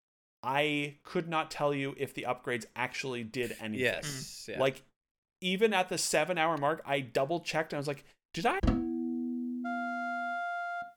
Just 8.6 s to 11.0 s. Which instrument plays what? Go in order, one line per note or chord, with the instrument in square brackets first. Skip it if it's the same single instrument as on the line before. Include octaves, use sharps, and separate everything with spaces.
[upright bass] B3 E4
[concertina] F5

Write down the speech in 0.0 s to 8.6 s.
i could not tell you if the upgrades actually did anything Yes. Yeah. like even at the seven hour mark i double checked and i was like did i